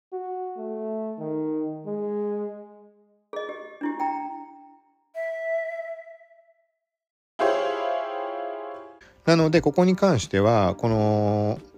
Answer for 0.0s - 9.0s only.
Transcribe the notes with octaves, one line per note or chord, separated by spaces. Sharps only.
F#4
A3
D#3
G#3
G#4 D#5
G4
D4 E4 G4
G5 A#5
E5
E4 F4 G4 G#4 C5 C#5